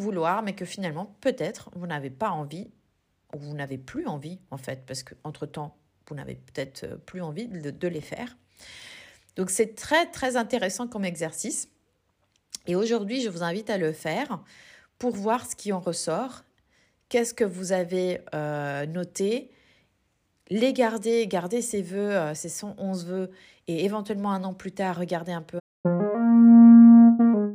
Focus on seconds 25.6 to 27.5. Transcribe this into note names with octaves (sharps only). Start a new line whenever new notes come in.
F3
G#3
A#3
A#3
G#3